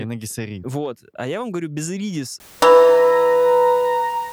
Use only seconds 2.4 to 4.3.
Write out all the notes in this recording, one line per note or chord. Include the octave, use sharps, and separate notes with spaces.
E3 B4 A#5